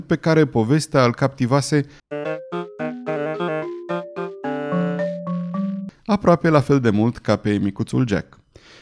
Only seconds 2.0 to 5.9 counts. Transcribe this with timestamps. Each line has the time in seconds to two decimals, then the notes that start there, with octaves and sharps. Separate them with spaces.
2.11 D3
2.25 D#3 C5
2.52 F3 G#4
2.79 D#3 B3
3.07 D#3 G#4
3.17 D3
3.26 D#3
3.34 G#4
3.40 F3
3.48 D#3
3.62 F4
3.89 F3 D5
4.16 F3 G4
4.44 D3 C4
4.72 F3
4.99 D5
5.27 F3
5.54 G3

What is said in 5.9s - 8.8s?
aproape la fel de mult ca pe micuțul Jack.